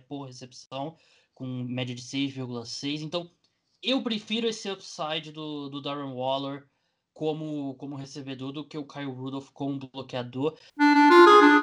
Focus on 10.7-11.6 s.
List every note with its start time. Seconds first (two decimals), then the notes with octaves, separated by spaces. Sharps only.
10.79 D4
10.95 D4
11.10 F4
11.26 G#4
11.42 D4